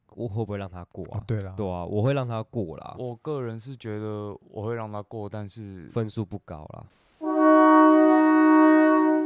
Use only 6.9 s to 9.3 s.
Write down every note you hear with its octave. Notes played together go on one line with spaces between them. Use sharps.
D#4 F#4